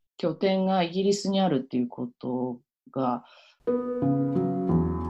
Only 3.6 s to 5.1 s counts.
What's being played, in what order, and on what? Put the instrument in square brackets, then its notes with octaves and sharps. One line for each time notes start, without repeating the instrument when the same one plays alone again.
[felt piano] B3
C#3
F#3
E2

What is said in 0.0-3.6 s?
拠点がイギリスにあるっていうことが